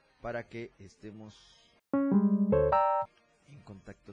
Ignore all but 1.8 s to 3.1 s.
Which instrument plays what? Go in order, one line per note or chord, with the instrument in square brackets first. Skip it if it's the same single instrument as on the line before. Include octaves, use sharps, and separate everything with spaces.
[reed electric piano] C#4
G3 G#3
D2 A4 C5 C#5
D5 G5 A#5 E6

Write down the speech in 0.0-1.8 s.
para que estemos